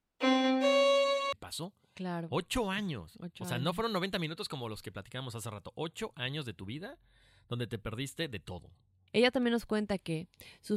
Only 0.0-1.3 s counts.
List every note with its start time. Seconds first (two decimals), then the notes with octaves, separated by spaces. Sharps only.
0.21 C4
0.61 C#5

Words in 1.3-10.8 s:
pasó. Claro. Ocho años. o sea, no fueron 90 minutos como los que platicamos hace rato. Ocho años de tu vida donde te perdiste de todo. Ella también nos cuenta que su